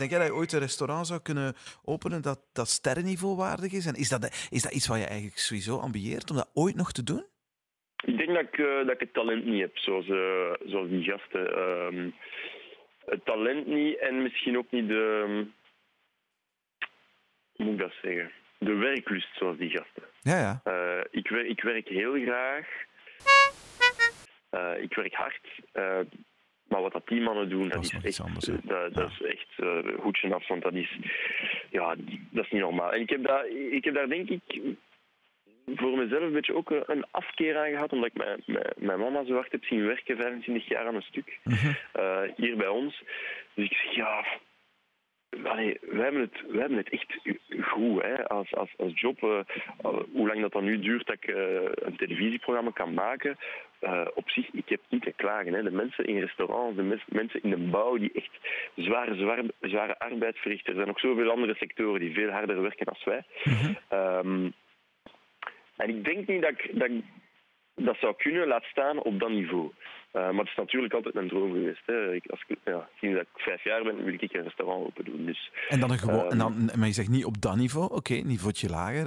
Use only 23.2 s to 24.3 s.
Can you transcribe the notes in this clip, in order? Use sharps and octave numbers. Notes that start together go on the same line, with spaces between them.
C#5
B4
A#4